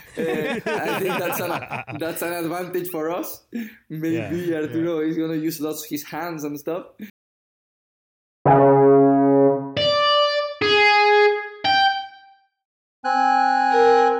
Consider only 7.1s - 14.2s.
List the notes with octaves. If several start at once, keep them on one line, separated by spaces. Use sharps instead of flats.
C#3
D5
G#4
G5
C4 G#5 F#6
A#4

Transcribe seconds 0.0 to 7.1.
Uh, I think that's an that's an advantage for us. Maybe Yeah, Arturo is going to use lots of his hands and stuff.